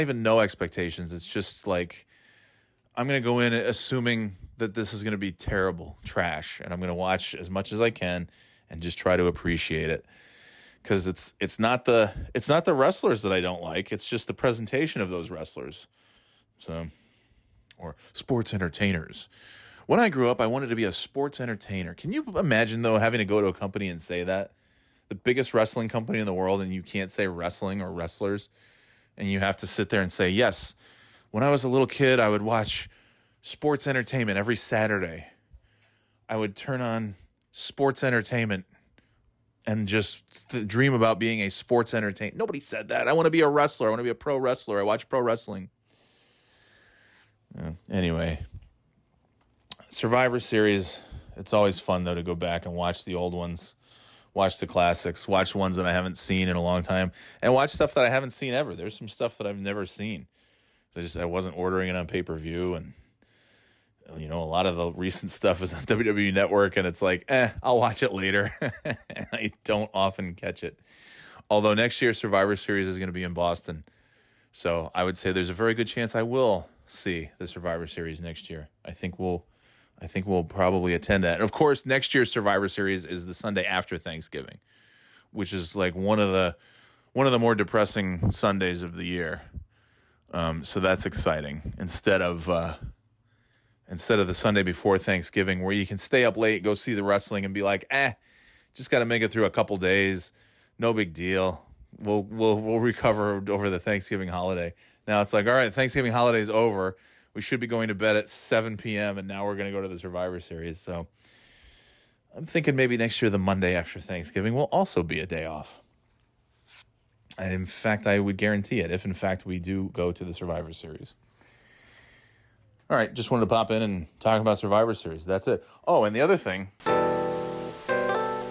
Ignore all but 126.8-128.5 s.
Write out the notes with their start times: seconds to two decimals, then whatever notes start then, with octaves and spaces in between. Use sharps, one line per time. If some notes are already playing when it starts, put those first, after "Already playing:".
126.86 E2 B2 G3 A4
127.89 B2 G3 C5
128.09 G4
128.14 A4